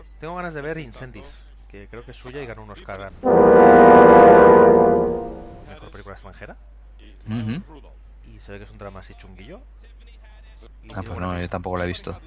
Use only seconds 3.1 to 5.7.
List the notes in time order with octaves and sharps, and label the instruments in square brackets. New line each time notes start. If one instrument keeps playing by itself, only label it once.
[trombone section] E2 F3 G3 A#3 B3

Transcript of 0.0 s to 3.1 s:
Tengo ganas de ver Incendies, que creo que es suya y ganó un Oscar a